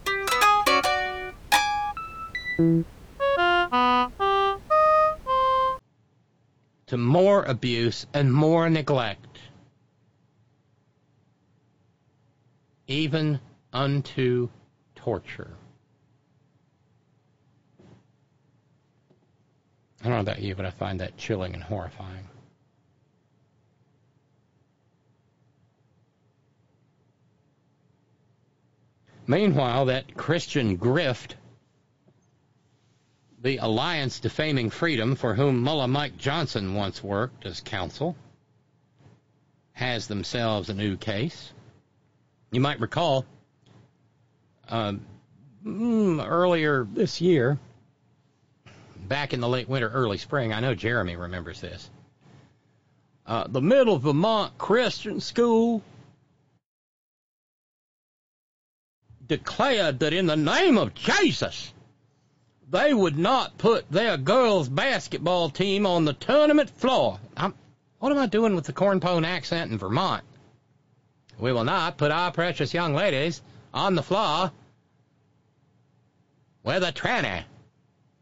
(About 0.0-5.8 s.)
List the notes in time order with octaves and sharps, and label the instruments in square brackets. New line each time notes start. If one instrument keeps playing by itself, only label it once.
[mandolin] G4
B3 E6
G#4 G#5 D#6
C#4 F#4 C#5 D5
F#4 D5
G#5 A#5 D6
[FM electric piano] E6
B6
E3
[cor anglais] C#5
F4
B3
G4
D#5
C5